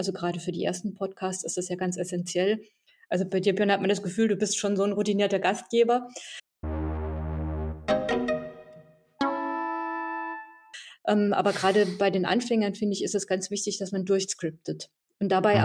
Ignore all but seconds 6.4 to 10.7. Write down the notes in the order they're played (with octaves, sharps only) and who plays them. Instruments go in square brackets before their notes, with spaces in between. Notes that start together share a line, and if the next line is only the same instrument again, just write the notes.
[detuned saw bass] D#2
[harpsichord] G#3 C4 D#4 C#5
F#2 B3 A#4
D#5
[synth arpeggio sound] C#4 [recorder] E4 [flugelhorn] A5